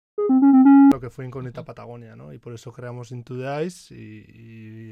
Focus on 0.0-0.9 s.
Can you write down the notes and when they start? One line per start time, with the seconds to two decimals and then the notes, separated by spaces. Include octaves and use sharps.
0.18 G#4
0.29 C4
0.42 C#4
0.53 C4
0.65 C#4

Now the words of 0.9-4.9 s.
lo que fue Incógnita Patagonia, ¿no? Y por eso creamos Into the Ice y,